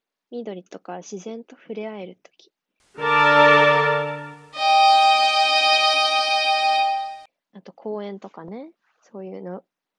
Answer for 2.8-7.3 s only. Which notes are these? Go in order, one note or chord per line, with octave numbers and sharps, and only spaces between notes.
D3 A4 A#4 D5 A5
D#5 G5